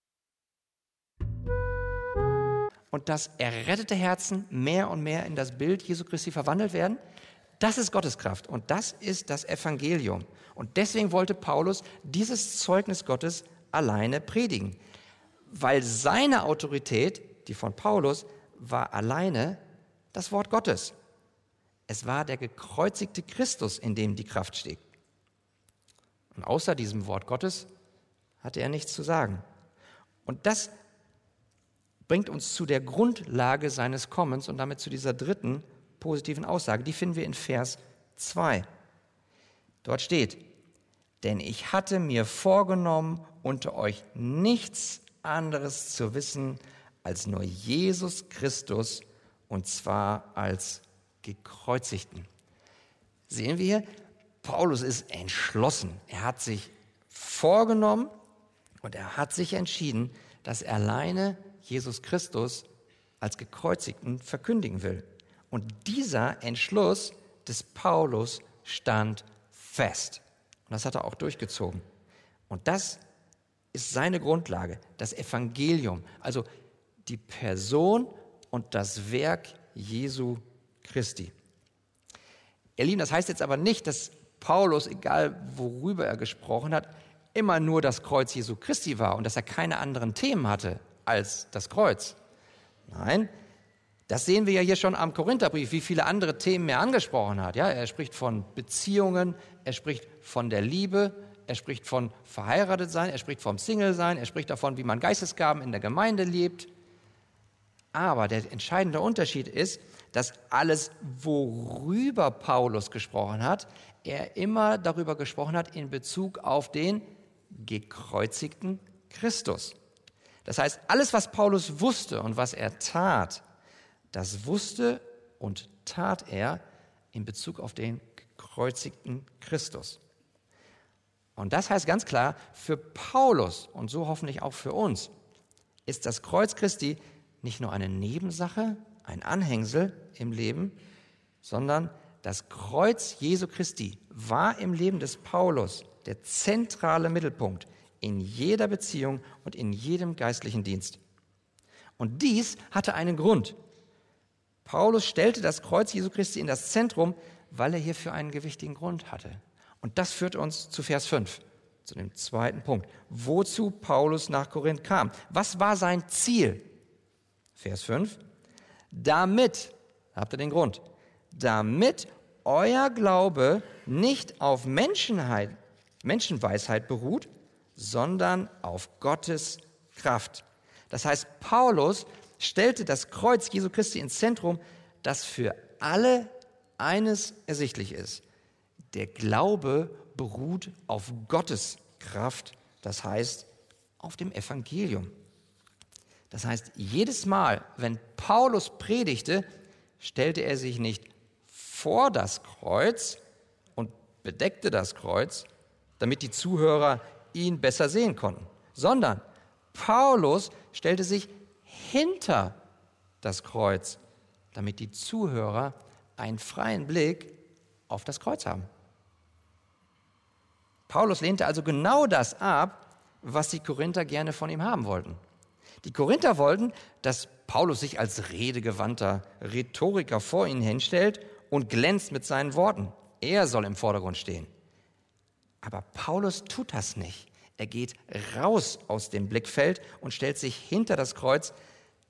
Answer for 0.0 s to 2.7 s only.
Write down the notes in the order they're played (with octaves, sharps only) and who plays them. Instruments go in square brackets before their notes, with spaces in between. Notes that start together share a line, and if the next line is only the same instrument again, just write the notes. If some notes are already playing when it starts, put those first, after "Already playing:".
[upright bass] A1 E2
[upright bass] F#1 [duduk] B4
[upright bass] E2 C3 [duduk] G#4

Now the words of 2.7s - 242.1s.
und dass errettete Herzen mehr und mehr in das Bild Jesu Christi verwandelt werden? Das ist Gottes Kraft und das ist das Evangelium. Und deswegen wollte Paulus dieses Zeugnis Gottes alleine predigen, weil seine Autorität, die von Paulus, war alleine das Wort Gottes. Es war der gekreuzigte Christus, in dem die Kraft steht. Und außer diesem Wort Gottes hatte er nichts zu sagen. Und das bringt uns zu der Grundlage seines Kommens und damit zu dieser dritten positiven Aussage. Die finden wir in Vers 2. Dort steht, denn ich hatte mir vorgenommen, unter euch nichts anderes zu wissen als nur Jesus Christus und zwar als gekreuzigten. Sehen wir hier, Paulus ist entschlossen. Er hat sich vorgenommen und er hat sich entschieden, dass er alleine Jesus Christus als gekreuzigten verkündigen will. Und dieser Entschluss des Paulus stand fest. Und das hat er auch durchgezogen. Und das ist seine Grundlage, das Evangelium, also die Person und das Werk Jesu Christi. Lieben, das heißt jetzt aber nicht, dass Paulus, egal worüber er gesprochen hat, immer nur das Kreuz Jesu Christi war und dass er keine anderen Themen hatte als das Kreuz. Nein, das sehen wir ja hier schon am Korintherbrief, wie viele andere Themen er angesprochen hat. Ja, er spricht von Beziehungen, er spricht von der Liebe, er spricht von verheiratet sein, er spricht vom Single sein, er spricht davon, wie man Geistesgaben in der Gemeinde lebt. Aber der entscheidende Unterschied ist, dass alles, worüber Paulus gesprochen hat, er immer darüber gesprochen hat in Bezug auf den gekreuzigten Christus. Das heißt, alles, was Paulus wusste und was er tat, das wusste und tat er in Bezug auf den gekreuzigten Christus. Und das heißt ganz klar, für Paulus und so hoffentlich auch für uns ist das Kreuz Christi nicht nur eine Nebensache, ein Anhängsel im Leben, sondern das Kreuz Jesu Christi war im Leben des Paulus der zentrale Mittelpunkt in jeder Beziehung und in jedem geistlichen Dienst. Und dies hatte einen Grund. Paulus stellte das Kreuz Jesu Christi in das Zentrum, weil er hierfür einen gewichtigen Grund hatte. Und das führt uns zu Vers 5, zu dem zweiten Punkt. Wozu Paulus nach Korinth kam. Was war sein Ziel? Vers 5. Damit, habt ihr den Grund, damit euer Glaube nicht auf Menschenheit, Menschenweisheit beruht, sondern auf Gottes Kraft. Das heißt, Paulus stellte das Kreuz Jesu Christi ins Zentrum, das für alle eines ersichtlich ist. Der Glaube beruht auf Gottes Kraft, das heißt auf dem Evangelium. Das heißt, jedes Mal, wenn Paulus predigte, stellte er sich nicht vor das Kreuz und bedeckte das Kreuz, damit die Zuhörer ihn besser sehen konnten, sondern Paulus stellte sich hinter das Kreuz, damit die Zuhörer einen freien Blick auf das Kreuz haben. Paulus lehnte also genau das ab, was die Korinther gerne von ihm haben wollten. Die Korinther wollten, dass Paulus sich als redegewandter Rhetoriker vor ihnen hinstellt und glänzt mit seinen Worten. Er soll im Vordergrund stehen. Aber Paulus tut das nicht. Er geht raus aus dem Blickfeld und stellt sich hinter das Kreuz,